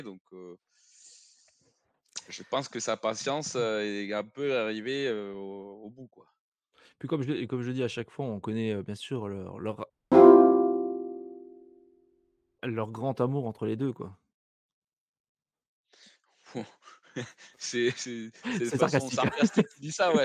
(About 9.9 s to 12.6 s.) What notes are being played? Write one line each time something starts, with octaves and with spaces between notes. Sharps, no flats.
C4 E4 F4 G4